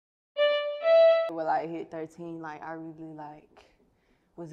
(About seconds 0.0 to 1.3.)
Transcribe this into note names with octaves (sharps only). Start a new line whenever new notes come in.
D5
E5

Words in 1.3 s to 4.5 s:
well, like hit 13, like I really like was